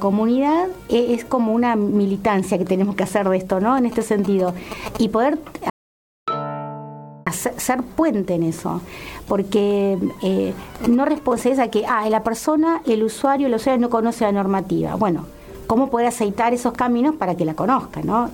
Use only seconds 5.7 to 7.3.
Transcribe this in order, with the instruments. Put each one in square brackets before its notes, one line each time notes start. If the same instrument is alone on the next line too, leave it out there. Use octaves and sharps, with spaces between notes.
[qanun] D3 A3 A#4 [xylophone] E6